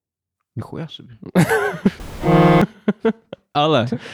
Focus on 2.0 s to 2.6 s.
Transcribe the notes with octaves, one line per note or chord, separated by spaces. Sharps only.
D#3 F3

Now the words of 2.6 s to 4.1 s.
Але